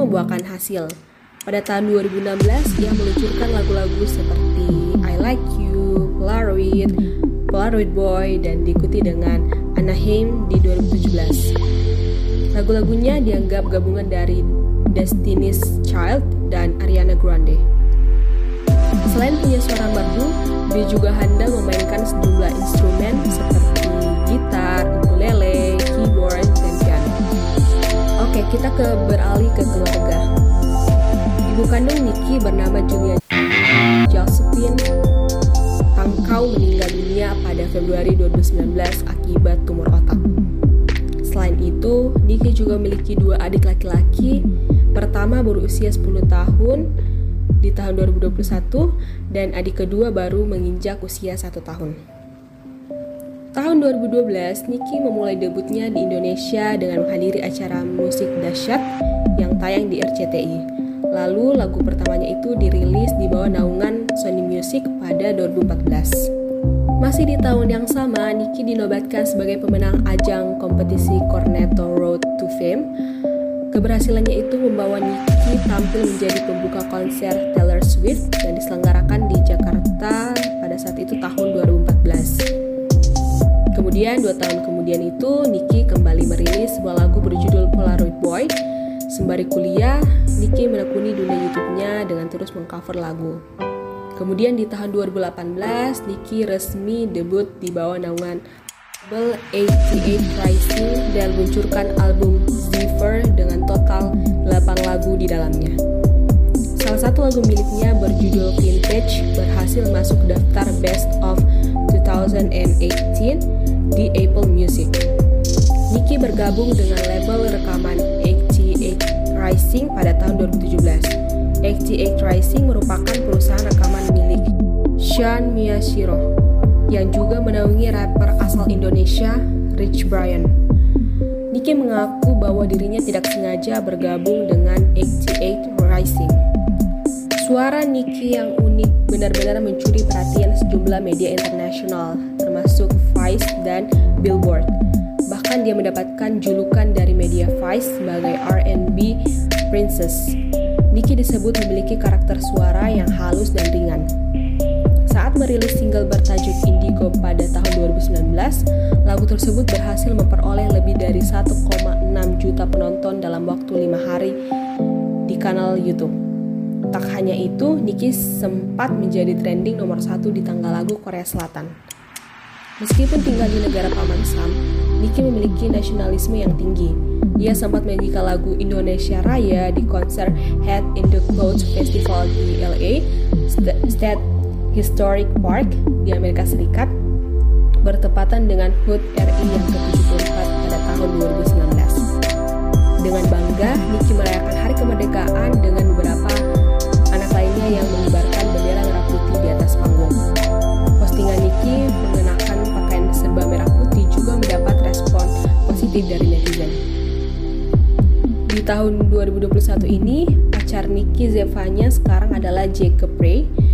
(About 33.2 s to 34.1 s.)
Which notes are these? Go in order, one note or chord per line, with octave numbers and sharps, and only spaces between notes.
F2
G2
C3
A#2